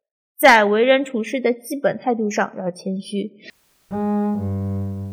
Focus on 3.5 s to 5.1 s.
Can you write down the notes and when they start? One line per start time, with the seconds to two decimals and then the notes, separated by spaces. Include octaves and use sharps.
3.90 G#3
4.39 G2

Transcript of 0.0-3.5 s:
在为人处事的基本态度上要谦虚，